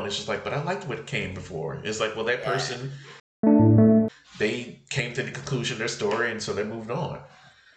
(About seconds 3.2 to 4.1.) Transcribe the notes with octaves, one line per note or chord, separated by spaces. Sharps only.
A3 D4
A2
A3